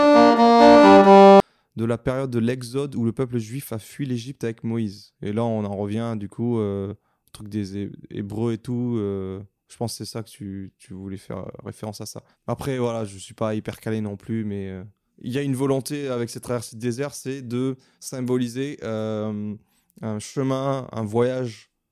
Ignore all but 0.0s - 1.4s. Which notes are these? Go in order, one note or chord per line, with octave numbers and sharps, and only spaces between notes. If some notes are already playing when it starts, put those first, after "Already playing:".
Already playing: D4
A#3
A#3
D4
G3
G3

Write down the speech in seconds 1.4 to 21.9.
de la période de l'Exode où le peuple juif a fui l'Égypte avec Moïse. Et là, on en revient du coup euh, truc des Hé- Hébreux et tout. Je pense que c'est ça que tu, tu voulais faire euh, référence à ça. Après, voilà, je suis pas hyper calé non plus, mais euh, il y a une volonté avec cette traversée de désert, c'est de symboliser euh, un chemin, un voyage